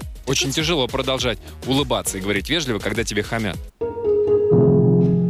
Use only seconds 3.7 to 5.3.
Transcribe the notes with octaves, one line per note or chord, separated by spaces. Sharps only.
A#4
G#4
G#4
F1 F2 C3 D#3